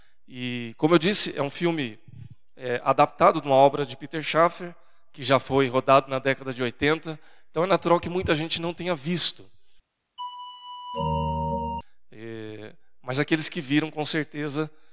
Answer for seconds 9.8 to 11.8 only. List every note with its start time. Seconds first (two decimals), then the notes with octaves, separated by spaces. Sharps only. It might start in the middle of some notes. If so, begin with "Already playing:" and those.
10.19 B5
10.96 D#2 D#3 F#3 A#5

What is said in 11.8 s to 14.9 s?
É, mas aqueles que viram, com certeza,